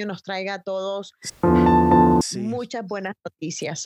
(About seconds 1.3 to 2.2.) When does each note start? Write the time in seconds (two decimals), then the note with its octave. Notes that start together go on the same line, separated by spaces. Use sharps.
1.43 E2 D3 F3
1.66 A5
1.91 E2 D3 F3 A5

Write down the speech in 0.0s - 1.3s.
nos traiga a todos